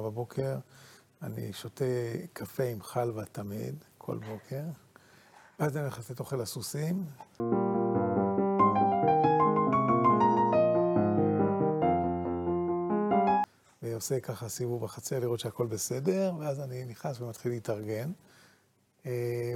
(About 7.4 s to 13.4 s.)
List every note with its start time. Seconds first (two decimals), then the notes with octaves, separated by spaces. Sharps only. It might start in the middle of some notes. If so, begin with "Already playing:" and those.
Already playing: A#2
7.52 G3
7.73 A#2
7.95 G2
8.16 G3
8.38 G3
8.59 G#2 C6
8.75 G5
8.81 G3
8.92 F5
9.02 D#3
9.08 G5
9.24 D#3 G#5
9.40 C6
9.45 G#3
9.56 C6
9.67 C3
9.73 C#6
9.88 A#2 C#6
10.04 C6
10.10 G#3
10.20 A#5
10.32 A#2
10.37 A#5
10.53 F3 D#5
10.75 F3
10.96 G#2
11.17 D#3
11.39 G3
11.60 D#3
11.82 F2 F5
12.03 F2
12.25 F2
12.46 F3
12.68 F3
12.90 G#3
13.11 G3 F5
13.27 G#5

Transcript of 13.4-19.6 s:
ועושה ככה סיבוב בחצר לראות שהכל בסדר, ואז אני נכנס ומתחיל להתארגן. אה,